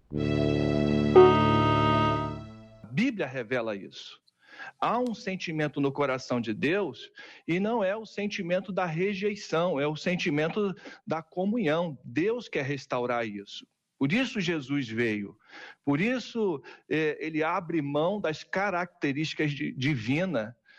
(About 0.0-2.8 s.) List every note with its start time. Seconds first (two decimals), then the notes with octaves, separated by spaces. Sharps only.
0.13 D2 A2 E5
1.16 D#4 F#4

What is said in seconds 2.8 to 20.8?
Bíblia revela isso. Há um sentimento no coração de Deus e não é o sentimento da rejeição, é o sentimento da comunhão. Deus quer restaurar isso. Por isso Jesus veio. Por isso eh, ele abre mão das características divinas